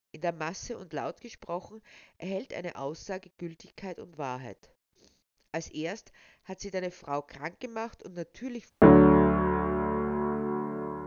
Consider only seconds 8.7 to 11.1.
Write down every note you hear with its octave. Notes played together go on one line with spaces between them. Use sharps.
D2 D3 F#3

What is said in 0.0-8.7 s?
In der Masse und laut gesprochen erhält eine Aussage Gültigkeit und Wahrheit. Als erst hat sie deine Frau krank gemacht und natürlich